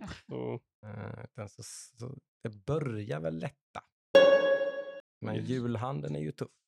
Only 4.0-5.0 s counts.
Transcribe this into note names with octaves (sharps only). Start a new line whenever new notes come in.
C#5